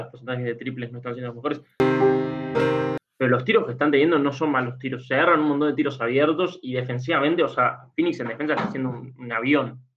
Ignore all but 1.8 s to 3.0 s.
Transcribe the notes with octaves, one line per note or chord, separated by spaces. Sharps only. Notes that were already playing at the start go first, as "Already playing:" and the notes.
Already playing: C3 D#3 C4 G4
G4
C3 D#3 C4 A#4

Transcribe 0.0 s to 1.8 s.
los porcentajes de triples no están siendo mejores,